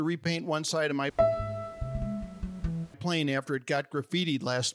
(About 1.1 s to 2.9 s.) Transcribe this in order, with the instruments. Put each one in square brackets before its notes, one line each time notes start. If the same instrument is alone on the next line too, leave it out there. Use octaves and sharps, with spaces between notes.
[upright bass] A2 [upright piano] E5
[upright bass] G#2
C3
A3
G#3
F#3
F#3
E3